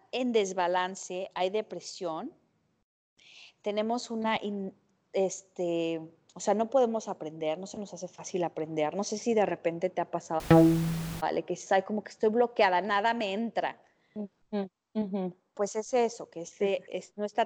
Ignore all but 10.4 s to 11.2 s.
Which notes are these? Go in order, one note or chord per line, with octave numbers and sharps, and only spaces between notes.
E3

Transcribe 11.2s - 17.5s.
Ale, que dices, como que estoy bloqueada, nada me entra. Pues es eso, que este, no está